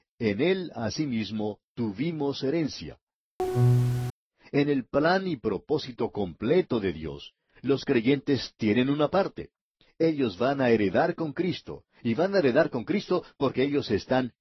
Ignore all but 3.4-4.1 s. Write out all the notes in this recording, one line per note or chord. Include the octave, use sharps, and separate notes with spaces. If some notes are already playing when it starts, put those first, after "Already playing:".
Already playing: F#4
B2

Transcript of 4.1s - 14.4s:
En el plan y propósito completo de Dios, los creyentes tienen una parte ellos van a heredar con Cristo, y van a heredar con Cristo porque ellos están